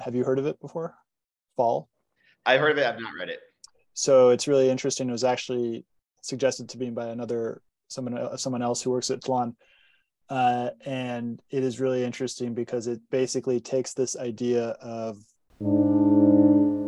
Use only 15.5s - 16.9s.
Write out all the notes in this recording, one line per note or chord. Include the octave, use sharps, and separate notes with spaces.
G#2 D4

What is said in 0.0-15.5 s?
Have you heard of it before? Fall. I've heard of it. I've not read it. So it's really interesting. It was actually suggested to me by another someone someone else who works at Tlon. Uh, and it is really interesting because it basically takes this idea of